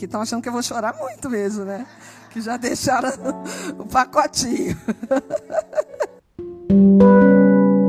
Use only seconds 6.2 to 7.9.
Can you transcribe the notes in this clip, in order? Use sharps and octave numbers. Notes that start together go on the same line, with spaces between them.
F4
G3
B4
C#4